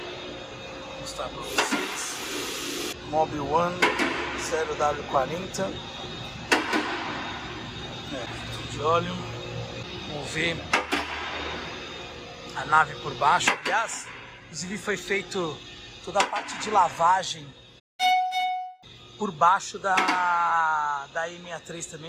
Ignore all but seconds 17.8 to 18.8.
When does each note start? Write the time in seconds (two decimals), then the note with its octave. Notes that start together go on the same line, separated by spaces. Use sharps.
18.00 F#5
18.31 F#5